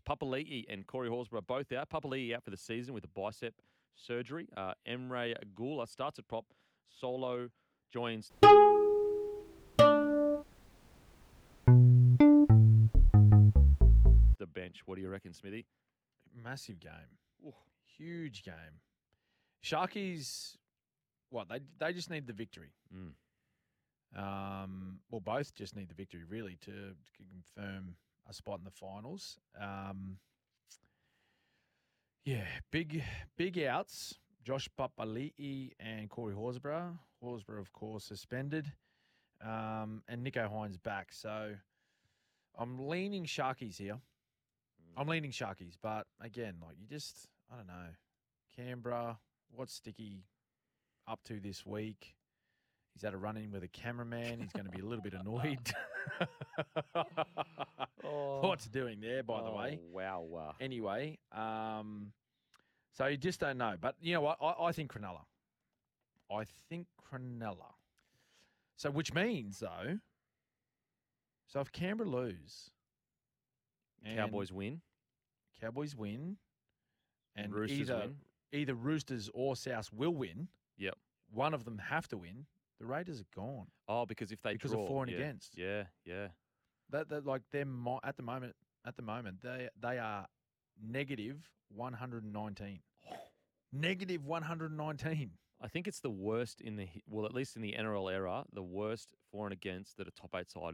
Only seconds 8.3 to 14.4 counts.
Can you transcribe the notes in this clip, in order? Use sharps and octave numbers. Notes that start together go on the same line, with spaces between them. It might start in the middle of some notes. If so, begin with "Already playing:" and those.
G#4
D4
B2
D4
A2
D1
G#2
G#2
C#2
A1
A1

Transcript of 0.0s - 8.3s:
Papali'i and Corey Horsburgh both out. Papali'i out for the season with a bicep surgery. Uh, Emre Guler starts at prop. Saulo joins